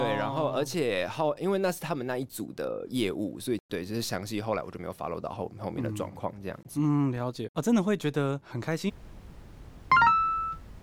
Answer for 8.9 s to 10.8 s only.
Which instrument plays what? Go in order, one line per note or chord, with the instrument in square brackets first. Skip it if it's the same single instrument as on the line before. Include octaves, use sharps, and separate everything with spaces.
[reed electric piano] C6
F6
A#5
E6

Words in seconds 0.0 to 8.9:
对，然后而且后，因为那是他们那一组的业务，所以对，就是详细后来我就没有 follow 到后后面的状况这样子。嗯，了解啊，真的会觉得很开心。